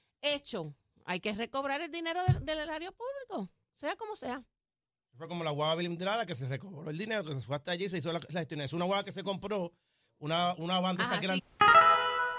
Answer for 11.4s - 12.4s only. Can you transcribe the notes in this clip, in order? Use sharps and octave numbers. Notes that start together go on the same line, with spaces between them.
G#4
A#4
E5
B4